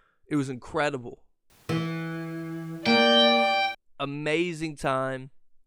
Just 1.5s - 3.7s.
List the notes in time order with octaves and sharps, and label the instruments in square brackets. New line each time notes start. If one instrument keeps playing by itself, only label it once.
[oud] E3
[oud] A#3 [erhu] D5 [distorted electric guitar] G5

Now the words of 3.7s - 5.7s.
Amazing time.